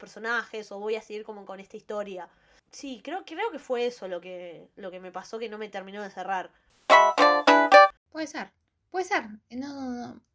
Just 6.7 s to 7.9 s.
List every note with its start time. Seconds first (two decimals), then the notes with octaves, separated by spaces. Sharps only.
6.90 G#3 F#4 E5 B5
7.18 D3 F3 G4 D5
7.47 D4 E4 G#4 B4
7.72 G4 D5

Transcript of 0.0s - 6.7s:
personajes o voy a seguir como con esta historia. Sí, creo, creo que fue eso lo que, lo que me pasó que no me terminó de cerrar.